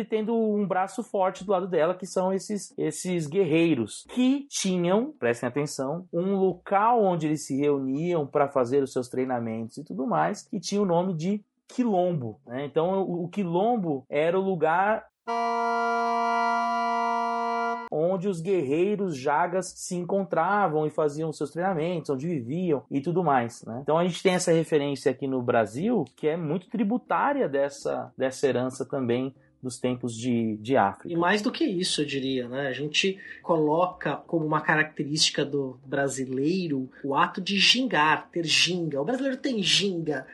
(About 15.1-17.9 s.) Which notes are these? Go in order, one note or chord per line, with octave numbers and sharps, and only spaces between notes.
A#3 A#4 B5 F6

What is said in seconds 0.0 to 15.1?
tendo um braço forte do lado dela, que são esses, esses guerreiros que tinham, prestem atenção, um local onde eles se reuniam para fazer os seus treinamentos e tudo mais, que tinha o nome de quilombo. Né? Então, o, quilombo era o lugar